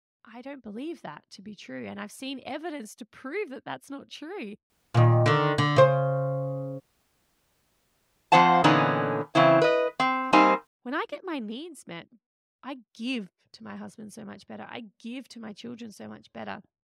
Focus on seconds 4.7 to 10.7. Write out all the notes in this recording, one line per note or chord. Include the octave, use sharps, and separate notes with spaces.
A#2 D#3
D3 D#3
D3
C#3 C5
F2 F3 C4 C5 F#5 A5
A#2 D3 E3 B3 C#4 D#4
C#3 E3 C4 E4
B4 D#5
C4
G3 A#3 C4 D#4 C5 G#5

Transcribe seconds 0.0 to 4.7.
I don't believe that to be true. And I've seen evidence to prove that that's not true.